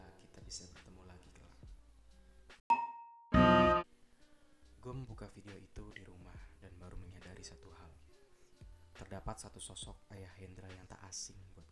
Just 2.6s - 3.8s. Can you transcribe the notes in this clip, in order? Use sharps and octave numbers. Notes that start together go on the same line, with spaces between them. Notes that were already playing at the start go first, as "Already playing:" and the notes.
A#5
B1 E2 F3 D#5